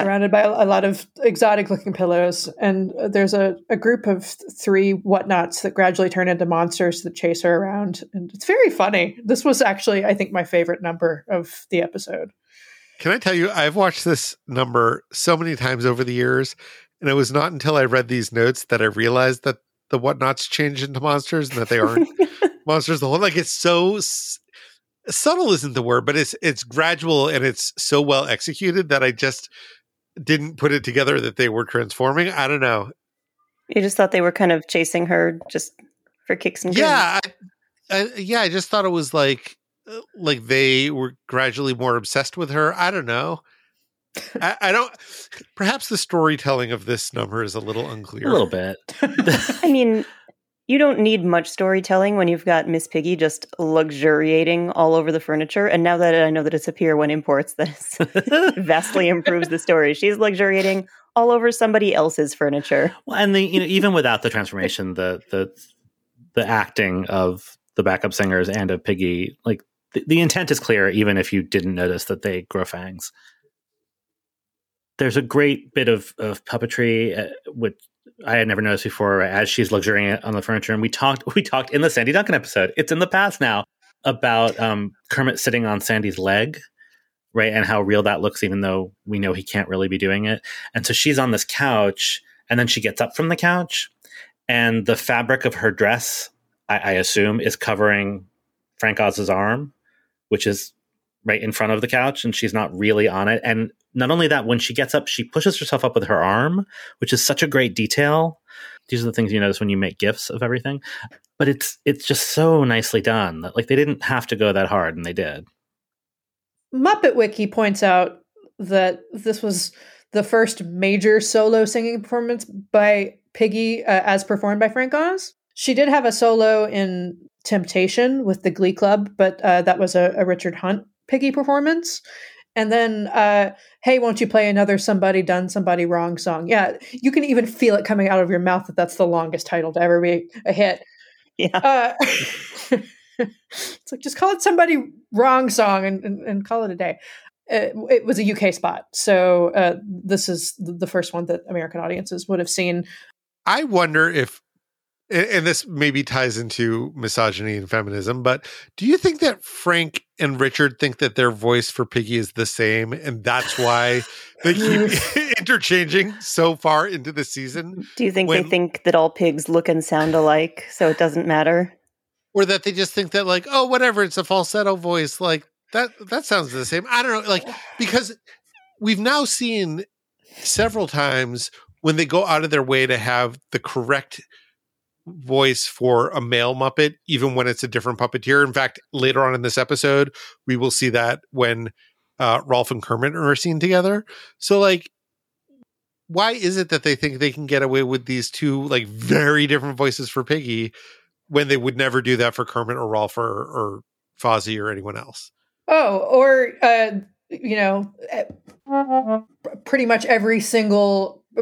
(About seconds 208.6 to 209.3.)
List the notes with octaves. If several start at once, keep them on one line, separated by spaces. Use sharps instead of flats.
C#4
C4
A3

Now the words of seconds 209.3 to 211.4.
pretty much every single